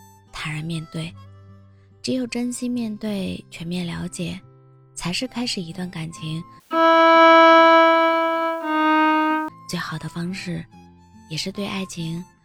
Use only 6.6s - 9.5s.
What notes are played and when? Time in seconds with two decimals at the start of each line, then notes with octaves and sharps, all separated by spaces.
6.74 E4
8.64 D#4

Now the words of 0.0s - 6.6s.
坦然面对。只有真心面对、全面了解，才是开始一段感情